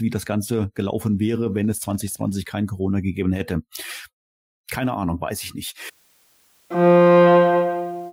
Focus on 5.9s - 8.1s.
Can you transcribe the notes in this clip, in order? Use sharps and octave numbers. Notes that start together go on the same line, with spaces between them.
F3